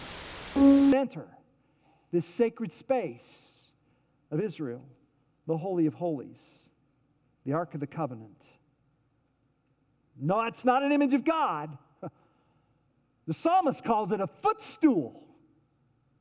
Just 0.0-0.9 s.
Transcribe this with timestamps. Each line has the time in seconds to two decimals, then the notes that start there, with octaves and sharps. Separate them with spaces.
0.56 C#4